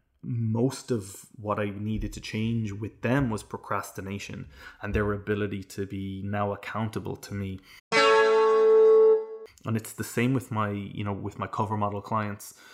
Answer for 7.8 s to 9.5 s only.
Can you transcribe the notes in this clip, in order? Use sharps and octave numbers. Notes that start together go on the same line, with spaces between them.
A3 C#4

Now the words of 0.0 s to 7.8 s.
most of what I needed to change with them was procrastination and their ability to be now accountable to me.